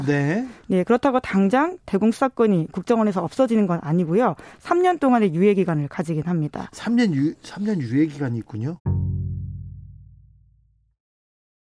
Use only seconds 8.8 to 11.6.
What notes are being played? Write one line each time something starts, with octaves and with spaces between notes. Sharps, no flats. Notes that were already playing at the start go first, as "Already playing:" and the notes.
A1 F#2 C#3 F#3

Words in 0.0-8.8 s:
네. 네, 그렇다고 당장 대공 수사권이 국 정원에서 없어지는 건 아니고요. 3년 동안의 유예 기간을 가지긴 합니다. 3년 유, 3년 유예 기간이 있군요.